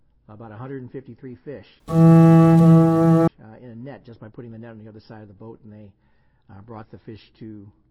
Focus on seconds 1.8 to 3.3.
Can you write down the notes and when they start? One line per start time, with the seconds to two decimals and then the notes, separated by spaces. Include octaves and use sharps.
1.92 E3
2.65 E3